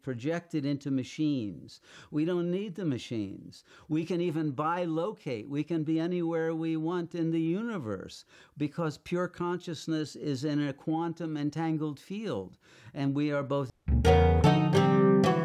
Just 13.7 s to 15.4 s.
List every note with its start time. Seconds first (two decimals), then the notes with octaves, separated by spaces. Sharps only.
13.88 C#2 A#2
14.05 E2 C#3 B3 A#4
14.44 D3 F3 D#4 F#4 A4
14.73 C3 G3 C4
15.24 E3 F#4